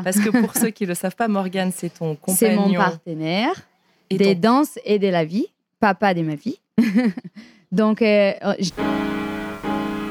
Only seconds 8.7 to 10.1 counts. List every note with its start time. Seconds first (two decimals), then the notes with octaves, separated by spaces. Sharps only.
8.77 F#2 D#3 G#3 C#4 G#4
9.63 F#2 D#3 G#3 C#4 G#4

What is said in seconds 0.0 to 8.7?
Parce que pour ceux qui ne le savent pas, Morgane, c'est ton compagnon. C'est mon partenaire des danses et de la vie, papa de ma vie. Donc, euh,